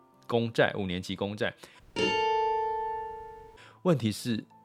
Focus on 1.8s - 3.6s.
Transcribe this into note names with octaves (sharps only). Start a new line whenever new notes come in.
A4 A#4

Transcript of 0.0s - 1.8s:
公债五年期公债。